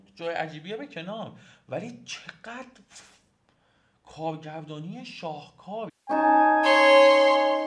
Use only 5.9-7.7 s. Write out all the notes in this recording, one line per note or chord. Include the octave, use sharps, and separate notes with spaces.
C#4 D#4 G#5 A5
C#5 C6